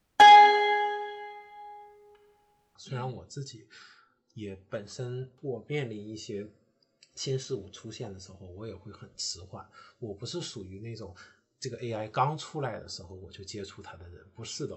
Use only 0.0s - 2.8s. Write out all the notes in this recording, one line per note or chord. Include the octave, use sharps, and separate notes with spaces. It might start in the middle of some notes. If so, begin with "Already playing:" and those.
G#4 G#5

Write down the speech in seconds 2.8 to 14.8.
虽然我自己也本身我面临一些新事物出现的时候，我也会很迟缓。我不是属于那种 这个 AI 刚出来的时候我就接触它的人，不是的。